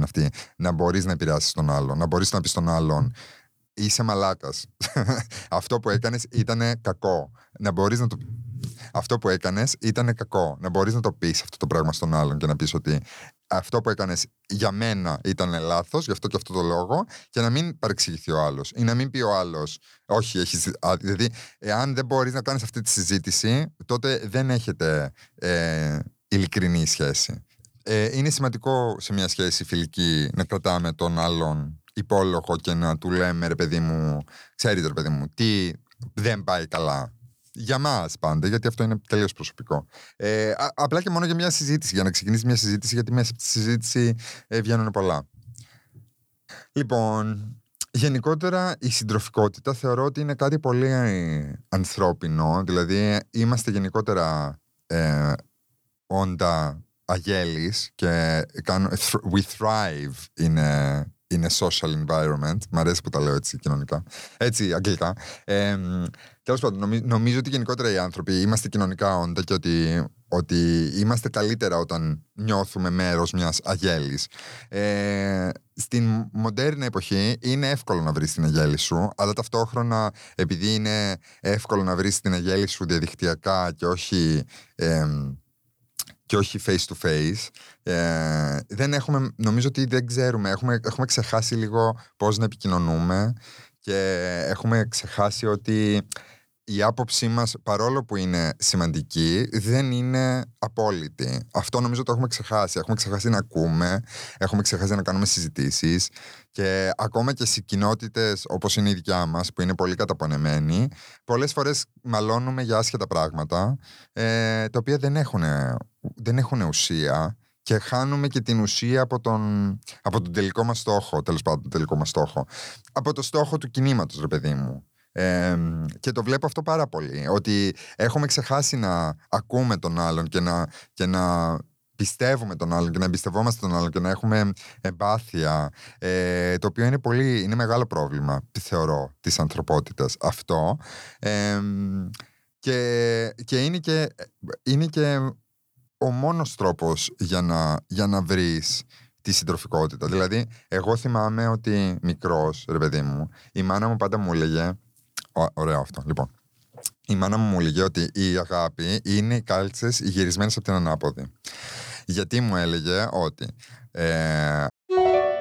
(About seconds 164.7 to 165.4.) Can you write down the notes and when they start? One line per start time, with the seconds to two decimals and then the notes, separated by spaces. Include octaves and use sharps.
164.89 F#4
164.97 F#5
165.05 E5
165.14 D5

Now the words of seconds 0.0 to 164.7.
είναι αυτή, να μπορείς να επηρεάσεις τον άλλον, να μπορείς να πεις στον άλλον είσαι μαλάκας. Αυτό που έκανες ήταν κακό. Να μπορείς να το. Αυτό που έκανες ήταν κακό. Να μπορείς να το πεις αυτό το πράγμα στον άλλον και να πεις ότι αυτό που έκανες για μένα ήταν λάθος, γι' αυτό και αυτό το λόγο, και να μην παρεξηγηθεί ο άλλος. Ή να μην πει ο άλλος, Όχι, έχει. Δηλαδή, εάν δεν μπορείς να κάνεις αυτή τη συζήτηση, τότε δεν έχετε ε, ειλικρινή σχέση. Ε, είναι σημαντικό σε μια σχέση φιλική να κρατάμε τον άλλον υπόλογο και να του λέμε ρε παιδί μου, ξέρετε ρε παιδί μου, τι δεν πάει καλά. Για μας πάντα, γιατί αυτό είναι τελείως προσωπικό. Ε, απλά και μόνο για μια συζήτηση, για να ξεκινήσει μια συζήτηση, γιατί μέσα από τη συζήτηση ε, βγαίνουν πολλά. Λοιπόν, γενικότερα η συντροφικότητα θεωρώ ότι είναι κάτι πολύ ανθρώπινο. Δηλαδή, είμαστε γενικότερα ε, όντα αγέλης και we thrive in a, in a social environment. Μ' αρέσει που τα λέω έτσι κοινωνικά. Έτσι, αγγλικά. Ε, Τέλος πάντων, νομίζω, ότι γενικότερα οι άνθρωποι είμαστε κοινωνικά όντα και ότι, ότι είμαστε καλύτερα όταν νιώθουμε μέρος μιας αγέλης. Ε, στην μοντέρνα εποχή είναι εύκολο να βρεις την αγέλη σου, αλλά ταυτόχρονα επειδή είναι εύκολο να βρεις την αγέλη σου διαδικτυακά και όχι. Ε, και όχι face to face. Ε, δεν έχουμε, νομίζω ότι δεν ξέρουμε, έχουμε, έχουμε ξεχάσει λίγο πώς να επικοινωνούμε και έχουμε ξεχάσει ότι η άποψή μας παρόλο που είναι σημαντική δεν είναι απόλυτη. Αυτό νομίζω το έχουμε ξεχάσει. Έχουμε ξεχάσει να ακούμε, έχουμε ξεχάσει να κάνουμε συζητήσεις και ακόμα και σε κοινότητες όπως είναι η δικιά μας που είναι πολύ καταπονεμένοι πολλές φορές μαλώνουμε για άσχετα πράγματα ε, τα οποία δεν έχουν, δεν έχουν ουσία και χάνουμε και την ουσία από τον, από τον τελικό μας στόχο, τέλος πάντων τον τελικό μας στόχο. Από το στόχο του κινήματος, ρε παιδί μου και το βλέπω αυτό πάρα πολύ. Ότι έχουμε ξεχάσει να ακούμε τον άλλον και να, και να πιστεύουμε τον άλλον και να εμπιστευόμαστε τον άλλον και να έχουμε εμπάθεια. Ε, το οποίο είναι πολύ, είναι μεγάλο πρόβλημα, θεωρώ, της ανθρωπότητας αυτό. και, και, είναι και είναι και ο μόνος τρόπος για να, για να βρεις τη συντροφικότητα. Δηλαδή, εγώ θυμάμαι ότι μικρός, ρε παιδί μου, η μάνα μου πάντα μου έλεγε Ωραίο αυτό. Λοιπόν, η μάνα μου μου έλεγε ότι η αγάπη είναι οι κάλτσες γυρισμένες από την ανάποδη. Γιατί μου έλεγε ότι ε,